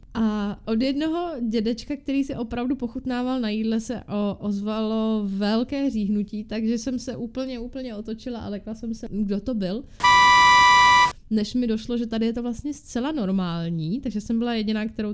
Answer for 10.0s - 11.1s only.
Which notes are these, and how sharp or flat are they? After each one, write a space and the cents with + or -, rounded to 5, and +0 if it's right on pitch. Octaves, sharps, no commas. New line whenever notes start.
B5 +0 D6 +0